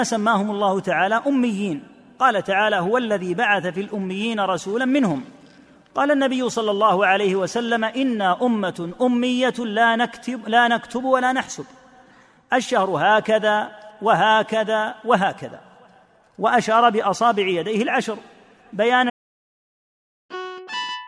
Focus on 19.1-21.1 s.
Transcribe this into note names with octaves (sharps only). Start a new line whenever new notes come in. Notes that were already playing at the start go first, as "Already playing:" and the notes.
F#4
A5 B5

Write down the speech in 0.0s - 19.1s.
سماهم الله تعالى أميين. قال تعالى هو الذي بعث في الأميين رسولا منهم قال النبي صلى الله عليه وسلم إنا أمة أمية لا نكتب لا نكتب ولا نحسب. الشهر هكذا وهكذا وهكذا وأشار بأصابع يديه العشر بيانا